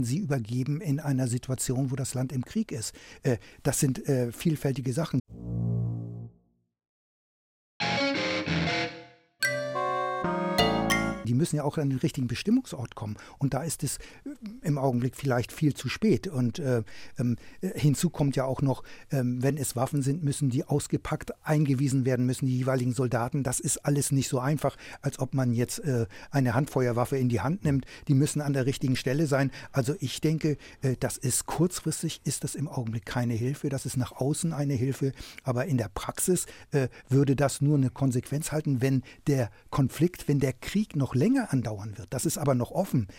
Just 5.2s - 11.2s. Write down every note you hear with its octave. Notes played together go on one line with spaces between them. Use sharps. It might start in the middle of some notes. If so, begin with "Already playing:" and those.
A#1
B2 F3 A3 F5 G#5
C#4 C#5
D#4 G4 C5
E2 D3
E4 B4 F5
C3 D5 G6 B6
F#4 C5
F3 G3 D#4 C#5
A1 A4 D5 F5
C#6 F6 A#6 C7